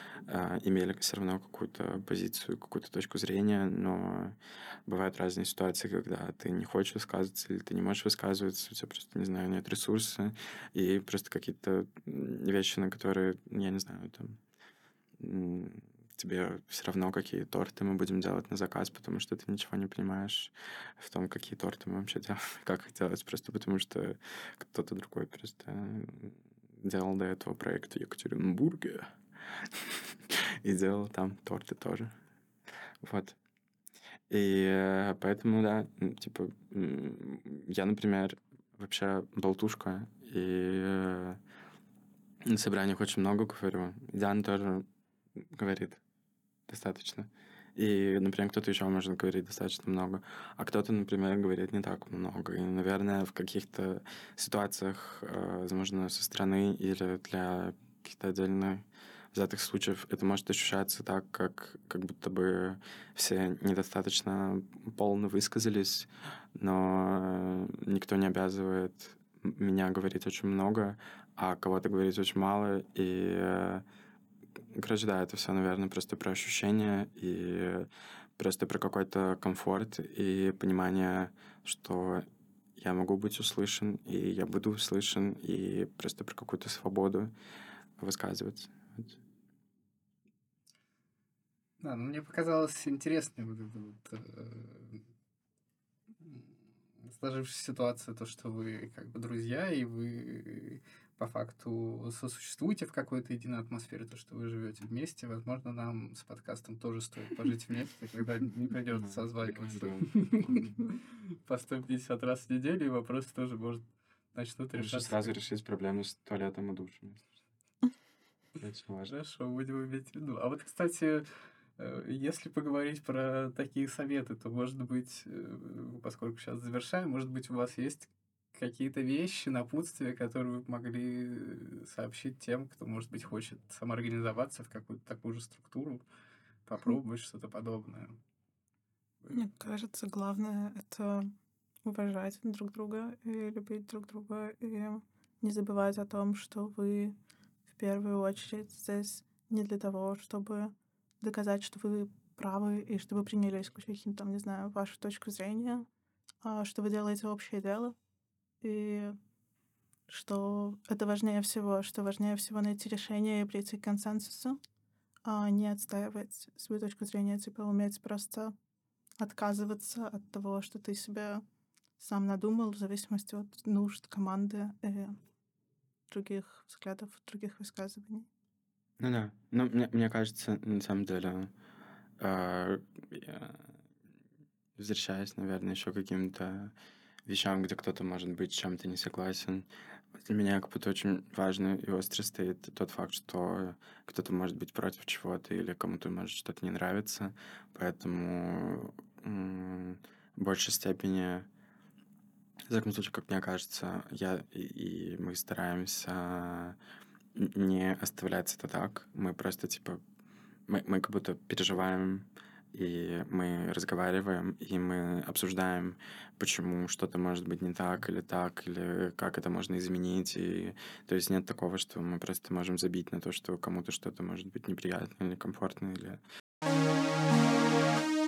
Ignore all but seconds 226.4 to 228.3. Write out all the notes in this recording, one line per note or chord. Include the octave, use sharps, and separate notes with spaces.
D#3 C#4
D#3 A#3 C#4
D#4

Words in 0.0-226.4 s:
э, имели все равно какую-то позицию, какую-то точку зрения, но бывают разные ситуации, когда ты не хочешь высказываться или ты не можешь высказываться, у тебя просто, не знаю, нет ресурса, и просто какие-то вещи, на которые, я не знаю, там тебе все равно, какие торты мы будем делать на заказ, потому что ты ничего не понимаешь в том, какие торты мы вообще делаем, как их делать, просто потому что кто-то другой просто делал до этого проект в Екатеринбурге и делал там торты тоже. Вот. И э, поэтому, да, типа, я, например, вообще болтушка, и э, на собраниях очень много говорю. Диана тоже говорит, достаточно. И, например, кто-то еще может говорить достаточно много, а кто-то, например, говорит не так много. И, наверное, в каких-то ситуациях, э, возможно, со стороны или для каких-то отдельных взятых случаев это может ощущаться так, как, как будто бы все недостаточно полно высказались, но никто не обязывает меня говорить очень много, а кого-то говорить очень мало, и э, Короче, да, это все, наверное, просто про ощущения и просто про какой-то комфорт и понимание, что я могу быть услышан, и я буду услышан, и просто про какую-то свободу высказываться. Да, ну мне показалось интересной вот эта вот э, сложившаяся ситуация, то, что вы как бы друзья, и вы по факту сосуществуете в какой-то единой атмосфере, то, что вы живете вместе. Возможно, нам с подкастом тоже стоит пожить вместе, когда не придется созваниваться по 150 раз в неделю, и вопросы тоже, может, начнут решаться. сразу решить проблему с туалетом и душем. Хорошо, будем иметь в виду. А вот, кстати, если поговорить про такие советы, то, может быть, э, поскольку сейчас завершаем, может быть, у вас есть какие-то вещи, напутствия, которые вы могли сообщить тем, кто, может быть, хочет самоорганизоваться в какую-то такую же структуру, попробовать что-то подобное? Мне кажется, главное— это уважать друг друга и любить друг друга, и не забывать о том, что вы в первую очередь здесь не для того, чтобы доказать, что вы правы и чтобы приняли исключительно, там, не знаю, вашу точку зрения, а что вы делаете общее дело, и что это важнее всего, что важнее всего найти решение и прийти к консенсусу, а не отстаивать свою точку зрения, типа уметь просто отказываться от того, что ты себе сам надумал, в зависимости от нужд команды и других взглядов, других высказываний. Ну да. Ну, мне, мне кажется, на самом деле, э, возвращаясь, наверное, еще каким-то вещам, где кто-то, может быть, чем-то не согласен. Для меня как будто очень важно и остро стоит тот факт, что кто-то может быть против чего-то или кому-то может что-то не нравиться. Поэтому в большей степени, в таком случае, как мне кажется, я и, и мы стараемся не оставлять это так. Мы просто, типа, мы, мы как будто переживаем и мы разговариваем, и мы обсуждаем, почему что-то может быть не так или так, или как это можно изменить. И, то есть нет такого, что мы просто можем забить на то, что кому-то что-то может быть неприятно или комфортно, или